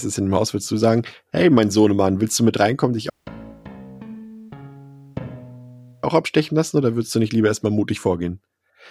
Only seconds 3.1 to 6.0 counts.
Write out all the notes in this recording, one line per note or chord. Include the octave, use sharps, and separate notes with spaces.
A1
C2
A3
C#3
B2